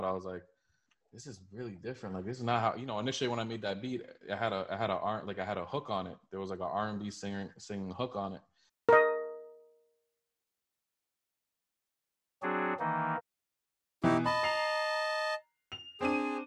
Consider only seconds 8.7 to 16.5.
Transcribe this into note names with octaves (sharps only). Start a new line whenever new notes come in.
A#4 D#5
F#3 C4 D4 F#4 G#4
D#3 E3 A#3 D#4
B2 E3 D#4 E4 G4
D#5 A5 B5
A#5 C7 F7
F7
C4 D4 G#4 D#7